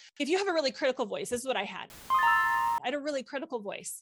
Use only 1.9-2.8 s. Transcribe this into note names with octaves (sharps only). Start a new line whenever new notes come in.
A#5 C6 D#6 E6 A6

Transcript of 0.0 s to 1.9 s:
If you have a really critical voice, this is what I had.